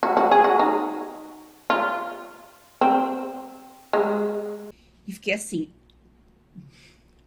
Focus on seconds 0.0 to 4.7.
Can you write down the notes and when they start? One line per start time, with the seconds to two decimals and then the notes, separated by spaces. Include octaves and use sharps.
0.03 F#4
0.17 F#4
0.31 G#4
0.44 F#4
0.59 D#4
1.70 F4
2.81 C4
3.93 G#3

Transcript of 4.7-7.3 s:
e fiquei assim.